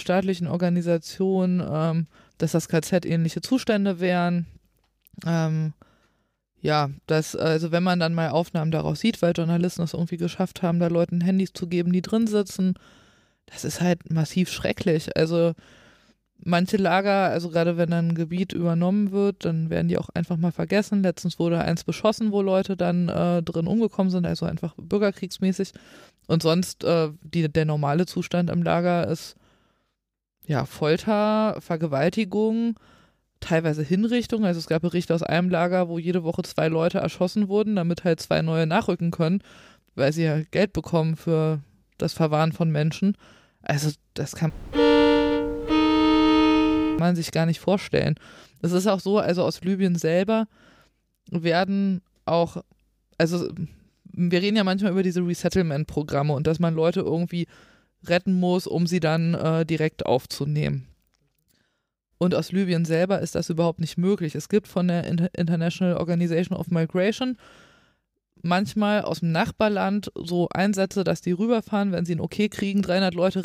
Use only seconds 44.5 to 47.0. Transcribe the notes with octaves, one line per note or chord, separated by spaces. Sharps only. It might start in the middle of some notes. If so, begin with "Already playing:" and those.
D4 A#4
D#4 A4